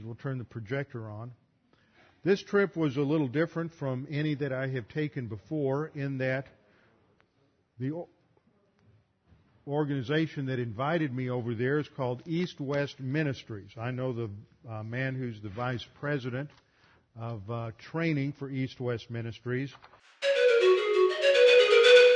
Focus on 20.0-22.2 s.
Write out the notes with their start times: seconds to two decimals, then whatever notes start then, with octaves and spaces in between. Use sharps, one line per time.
20.23 C#5
20.35 B4
20.48 A#4
20.60 F#4
20.77 G#4
20.93 F#4
21.09 D#5
21.21 C#5
21.34 B4
21.46 B4
21.59 G#4
21.70 A#4
21.83 B4
21.96 B4